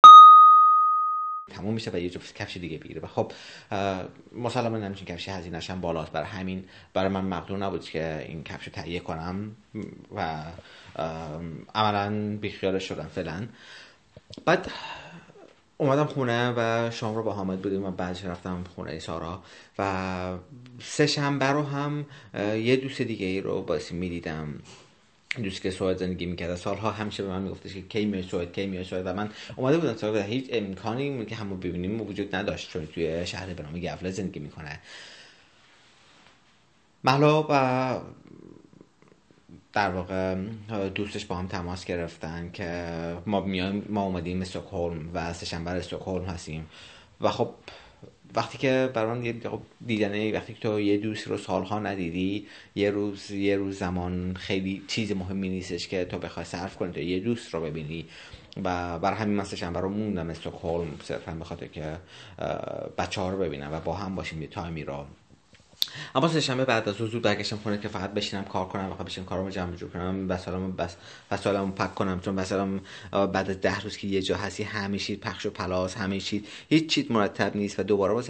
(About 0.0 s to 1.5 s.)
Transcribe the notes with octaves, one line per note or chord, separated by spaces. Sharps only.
D#6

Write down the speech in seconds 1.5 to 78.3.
که تموم میشه و یه جفت کفش دیگه بگیره. و خب مسلما نمیشه کفش هزینه‌اش هم بالاست. برای همین برای من مقدور نبود که این کفش تهیه کنم و عملا بیخیالش شدم فعلا. بعد اومدم خونه و شام رو با حامد بودیم و بعدش رفتم خونه سارا و سه شنبه رو هم یه دوست دیگه ای رو باسی می‌دیدم. دوست که سوئد زندگی می‌کرد سالها همیشه به من میگفتش که کی میای سوئد کی میای سوئد؟ و من اومده بودم سوئد هیچ امکانی که همو ببینیم وجود نداشت. چون توی شهر به نام گفله زندگی می‌کنه. محلا و در واقع دوستش با هم تماس گرفتن که ما میایم ما اومدیم استکهلم و سهشنبه استکهلم هستیم. و خب وقتی که برام خب دیدن وقتی که تو یه دوست رو سالها ندیدی یه روز یه روز زمان خیلی چیز مهمی نیستش که تو بخوای صرف کنی تو یه دوست رو ببینی. و بر همین من سهشنبه رو موندم استکهلم صرفا به که بچه ها رو ببینم و با هم باشیم یه تایمی رو. اما سهشنبه بعد از زود برگشتم خونه که فقط بشینم کار کنم فقط بشینم کارمو جمع جور کنم وسایلمو بس وسایلمو پک کنم. چون وسایلم بعد از ده روز که یه جا هستی همه چیز پخش و پلاس همه چیز هیچ چیز مرتب نیست و دوباره باز